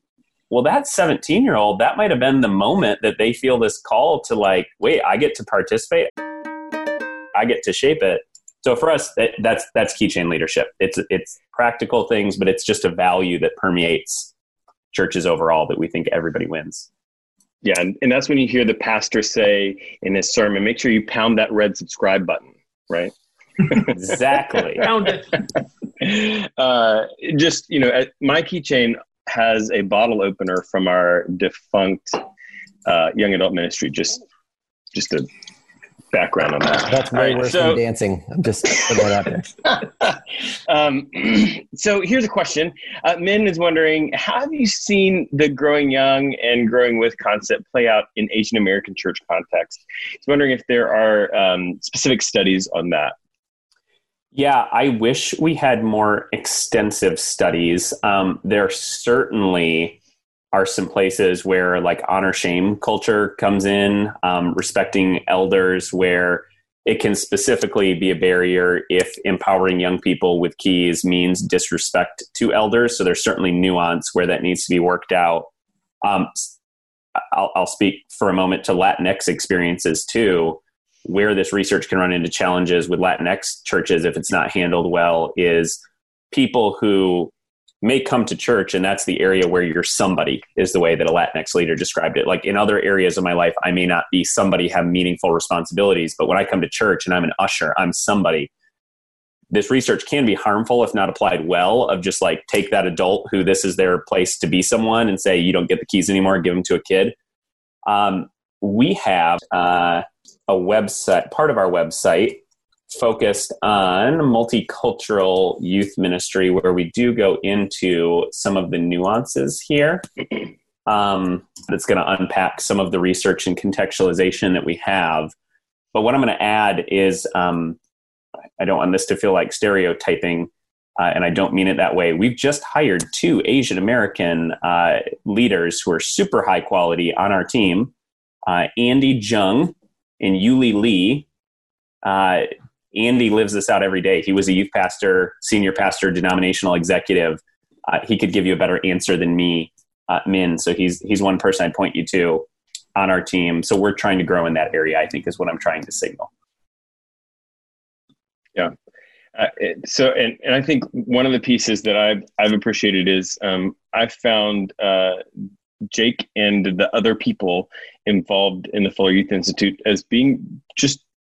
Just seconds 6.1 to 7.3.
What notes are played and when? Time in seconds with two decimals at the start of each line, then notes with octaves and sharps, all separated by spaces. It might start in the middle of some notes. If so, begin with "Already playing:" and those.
6.17 D#4 D5
6.45 D#4
6.72 D#4 D#5
6.86 D5
7.00 D#4 C5